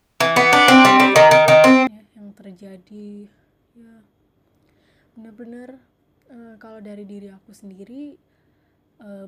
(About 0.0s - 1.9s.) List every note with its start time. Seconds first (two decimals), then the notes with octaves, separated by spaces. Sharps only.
0.20 E3
0.36 B3
0.53 D4
0.68 C4
0.85 G3
1.00 G3
1.16 D#3
1.31 D#3
1.48 D#3
1.64 C4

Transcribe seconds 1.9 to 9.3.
ya yang terjadi. Ya bener-bener uh, kalau dari diri aku sendiri uh,